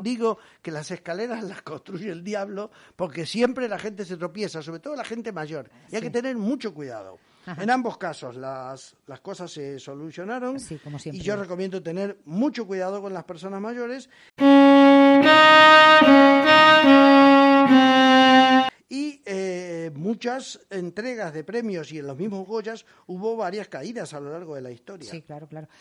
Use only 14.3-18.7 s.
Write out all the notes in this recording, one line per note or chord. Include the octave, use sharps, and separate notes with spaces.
C#4
D#4
C#4
D#4
C#4
C4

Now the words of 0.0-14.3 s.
digo que las escaleras las construye el diablo, porque siempre la gente se tropieza, sobre todo la gente mayor. Y hay que tener mucho cuidado. Ajá. En ambos casos las, las cosas se solucionaron como siempre. y yo recomiendo tener mucho cuidado con las personas mayores